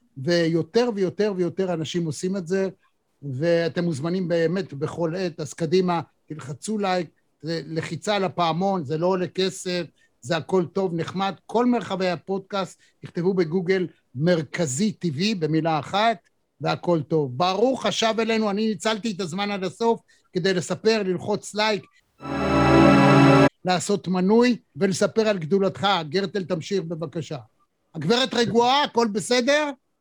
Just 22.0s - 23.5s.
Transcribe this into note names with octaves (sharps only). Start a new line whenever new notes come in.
D#2 C#3 G3 C#4 E4 E6